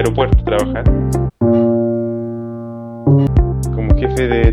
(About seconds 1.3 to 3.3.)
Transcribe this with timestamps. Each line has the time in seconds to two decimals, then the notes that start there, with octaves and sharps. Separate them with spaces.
1.41 A#2
3.07 C#3